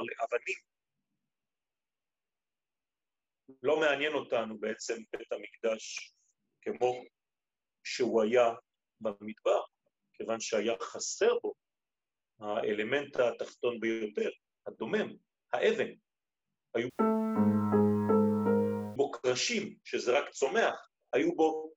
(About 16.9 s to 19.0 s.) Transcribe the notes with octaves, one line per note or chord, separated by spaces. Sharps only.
A3 A4
G#2
G#2 G#4
G#2 A4
G#2 A#4